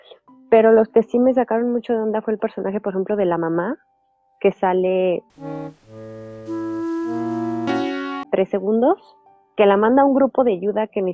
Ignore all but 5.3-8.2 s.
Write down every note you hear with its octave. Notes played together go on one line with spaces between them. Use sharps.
D#3 C#4
A2
E4
A#2 A#3
C#4 F#4